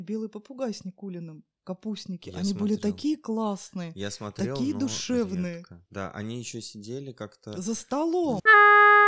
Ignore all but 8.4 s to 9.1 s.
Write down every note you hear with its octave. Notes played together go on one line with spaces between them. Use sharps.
A4
G#4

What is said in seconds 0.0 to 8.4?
Белый попугай с Никулиным. Капустники. Я Они были смотрел. такие классные. Я смотрел, Такие но душевные. редко. Да, они еще сидели как-то За столом.